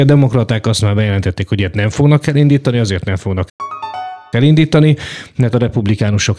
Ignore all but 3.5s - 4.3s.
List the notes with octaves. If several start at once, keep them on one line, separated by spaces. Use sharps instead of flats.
C#6
D#6
A5
F#5